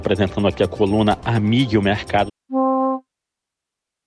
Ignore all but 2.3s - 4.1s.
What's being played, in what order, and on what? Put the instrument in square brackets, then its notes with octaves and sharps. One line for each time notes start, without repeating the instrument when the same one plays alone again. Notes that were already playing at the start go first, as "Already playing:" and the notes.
[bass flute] C4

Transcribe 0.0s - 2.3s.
apresentando aqui a coluna A Mídia e o Mercado.